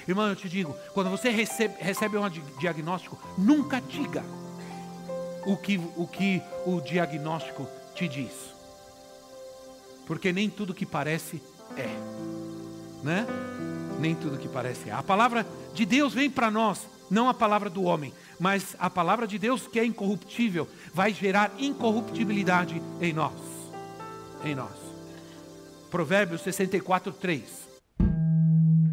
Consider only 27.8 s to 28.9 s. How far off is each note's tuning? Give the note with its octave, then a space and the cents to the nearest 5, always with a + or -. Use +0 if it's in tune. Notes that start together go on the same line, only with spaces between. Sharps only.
E3 -40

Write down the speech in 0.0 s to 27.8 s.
Irmão, eu te digo: quando você recebe, recebe um diagnóstico, nunca diga o que, o que o diagnóstico te diz. Porque nem tudo que parece é. Né? Nem tudo que parece é. A palavra de Deus vem para nós, não a palavra do homem, mas a palavra de Deus que é incorruptível, vai gerar incorruptibilidade em nós. Em nós. Provérbios 64, 3.